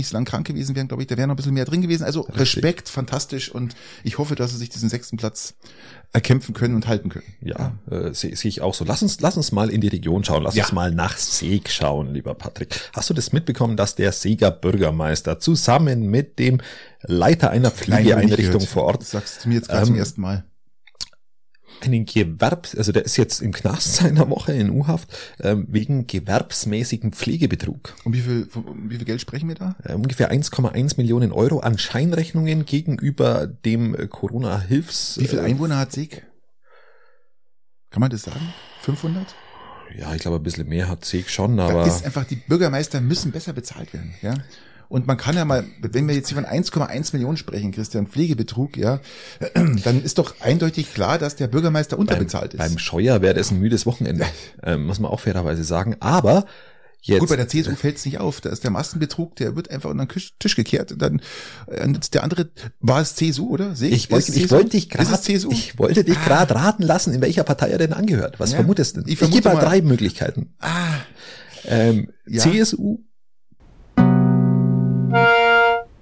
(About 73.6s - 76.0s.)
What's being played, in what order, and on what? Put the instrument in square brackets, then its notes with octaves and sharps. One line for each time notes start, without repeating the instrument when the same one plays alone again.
[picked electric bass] C3 F#3 B3
[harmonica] A#4 F5